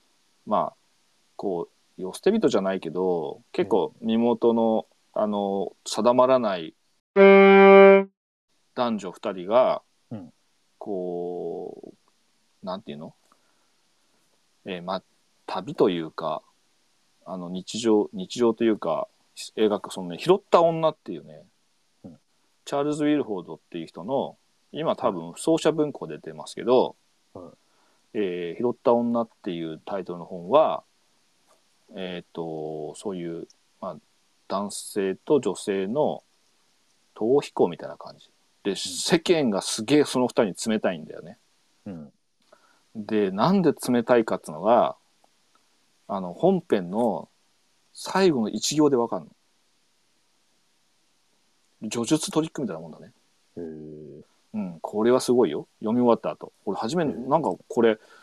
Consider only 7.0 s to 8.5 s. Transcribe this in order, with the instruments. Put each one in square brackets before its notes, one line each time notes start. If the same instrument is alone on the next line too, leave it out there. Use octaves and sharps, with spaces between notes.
[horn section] G3